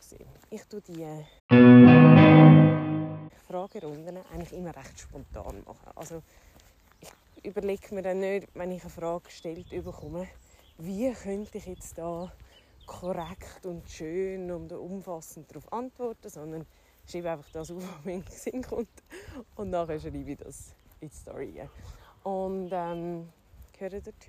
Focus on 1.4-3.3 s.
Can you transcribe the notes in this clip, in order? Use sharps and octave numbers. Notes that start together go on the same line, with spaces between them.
B2 B3 F#4
G#2 D#3 B3 D#4
G#2 D#3 B3 D#4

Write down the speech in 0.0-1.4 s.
sehen. Ich tue die